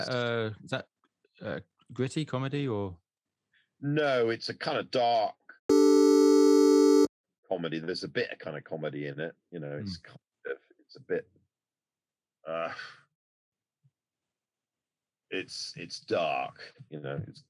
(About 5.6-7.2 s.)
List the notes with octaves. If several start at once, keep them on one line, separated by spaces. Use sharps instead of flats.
D4 G4 A4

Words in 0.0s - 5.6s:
that uh, is that uh, gritty comedy or? No, it's a kind of dark